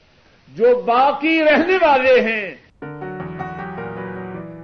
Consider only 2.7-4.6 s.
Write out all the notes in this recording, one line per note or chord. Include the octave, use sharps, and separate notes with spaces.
D3 A#4
F#3 F#4
E2
E2 F#4
F#3 G4
A#2 A#4
F#3 B4
F#3
E3 D5